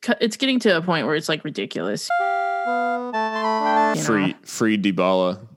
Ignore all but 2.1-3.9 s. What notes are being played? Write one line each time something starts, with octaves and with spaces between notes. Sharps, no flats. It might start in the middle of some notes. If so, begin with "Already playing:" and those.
Already playing: F5
G4
B3
A3 A5
C6
B5
D4
G5
A5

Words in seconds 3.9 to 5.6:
You free know, free Dybala.